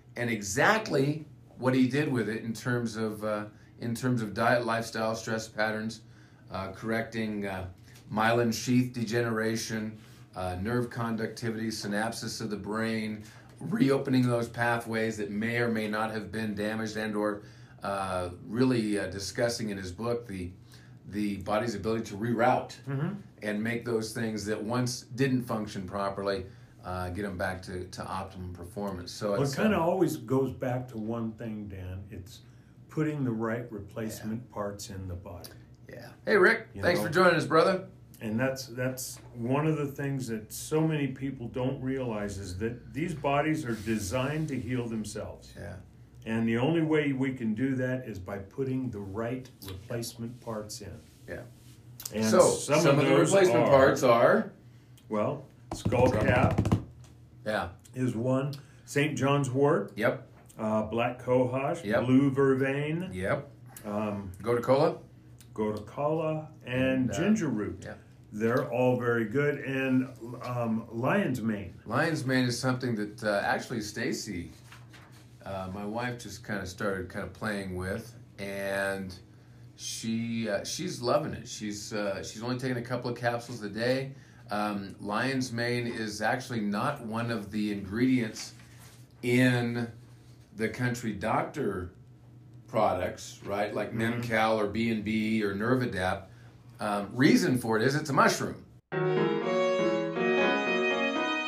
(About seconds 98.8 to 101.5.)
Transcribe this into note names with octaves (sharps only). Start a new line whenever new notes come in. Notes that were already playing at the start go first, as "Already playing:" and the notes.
D#3 F#3
A#4
E3 G#3
F#3 A#3 C#5
E3 G#3
F#3 A#3 D#5
C#4
G#3 B3
F#3 A#3
A#3 C#4
B3 D#4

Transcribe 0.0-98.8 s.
and exactly what he did with it in terms of uh, in terms of diet, lifestyle, stress patterns, uh, correcting uh, myelin sheath degeneration, uh, nerve conductivity, synapses of the brain, reopening those pathways that may or may not have been damaged, and or uh, really uh, discussing in his book the the body's ability to reroute and make those things that once didn't function properly uh, get them back to, to optimum performance. So Well, it kind of uh, always goes back to one thing, Dan. It's putting the right replacement parts in the body. yeah. Hey Rick, You thanks know? for joining us, brother. And that's that's one of the things that so many people don't realize is that these bodies are designed to heal themselves. Yeah. And the only way we can do that is by putting the right replacement parts in. Yeah. And so some, of, the replacement are- parts are Well, skull cap yeah, is one. St. John's wort, yep, uh, black cohosh, Yep. blue vervain, yep. um, Gotu kola. gotakala, and And, uh, ginger root. yeah. They're all very good. And um, lion's mane. Lion's mane is something that uh, actually Stacy, uh, my wife, just kind of started kind of playing with, and she uh, she's loving it. She's uh, she's only taking a couple of capsules a day. Um, lion's mane is actually not one of the ingredients in the country doctor products, right? Like Memcal or B and B or Nervadapt. Um, reason for it is it's a mushroom,